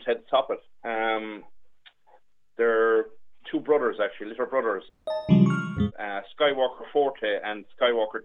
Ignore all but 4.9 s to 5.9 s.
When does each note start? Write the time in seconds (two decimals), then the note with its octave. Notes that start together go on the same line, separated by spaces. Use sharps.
5.07 D#5 A5
5.29 C#3 E3 F3 G3 G#3
5.46 C#6 F6
5.77 F2 A#2 G#3